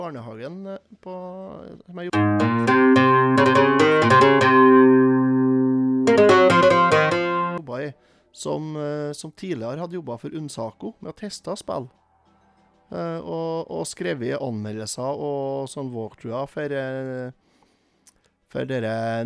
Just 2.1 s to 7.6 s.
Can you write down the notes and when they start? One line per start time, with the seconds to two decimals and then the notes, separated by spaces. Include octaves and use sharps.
2.13 G#2
2.40 A#2
2.67 C3
2.96 C3
3.38 C#3
3.46 C3
3.55 C#3
3.80 D#3
4.02 A#2
4.10 C3
4.21 C#3
4.41 C3
6.07 A#3
6.18 G#3
6.29 F#3
6.50 F3
6.62 F#3
6.70 F3
6.92 D#3
7.11 F3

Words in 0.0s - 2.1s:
barnehagen eh, på, som jeg